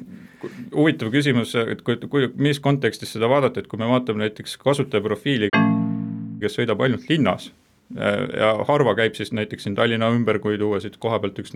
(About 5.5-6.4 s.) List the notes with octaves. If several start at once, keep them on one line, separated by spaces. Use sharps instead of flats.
A#2 E3 F3 A3 C#4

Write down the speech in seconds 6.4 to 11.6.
kes sõidab ainult linnas äh, ja harva käib siis näiteks siin Tallinna ümber, kui tuua siit koha pealt üks